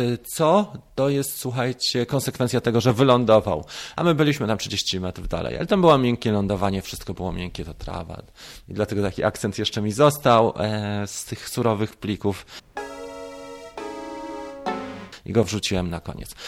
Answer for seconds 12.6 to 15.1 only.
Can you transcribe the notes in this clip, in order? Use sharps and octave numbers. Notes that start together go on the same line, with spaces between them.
C#4 G#4 A#4 E5
A3 C#4 D#4 E4 G#4
G2 F#3 G#3 C4 F#4 A4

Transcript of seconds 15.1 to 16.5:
i go wrzuciłem na koniec.